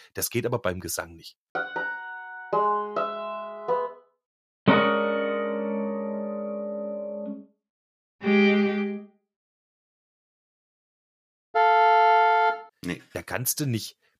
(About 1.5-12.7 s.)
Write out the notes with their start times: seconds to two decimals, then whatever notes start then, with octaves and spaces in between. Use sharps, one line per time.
1.55 F#5
1.76 A#5
2.53 G#3
2.96 E5
3.68 B3
4.68 G#3 C#4 D4 A#4 D#5 F#5
8.22 G#3 G4
11.55 A4 F5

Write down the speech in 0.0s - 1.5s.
Das geht aber beim Gesang nicht.